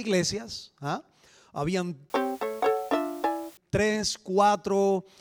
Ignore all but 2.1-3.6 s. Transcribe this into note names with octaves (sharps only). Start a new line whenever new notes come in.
C4 G4 C#5
A3 C#5
A4 C#5 F#5
D4 F4 E5
E4 D5 G#5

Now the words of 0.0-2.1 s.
iglesias. ¿ah? Habían